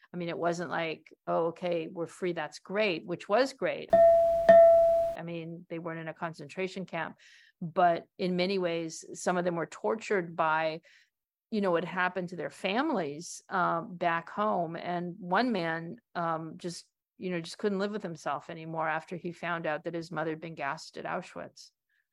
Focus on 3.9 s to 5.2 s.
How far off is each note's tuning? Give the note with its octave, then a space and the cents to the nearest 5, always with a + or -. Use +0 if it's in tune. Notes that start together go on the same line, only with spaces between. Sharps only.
E5 +30
E5 +25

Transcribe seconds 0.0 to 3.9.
I mean it wasn't like oh okay we're free that's great which was great.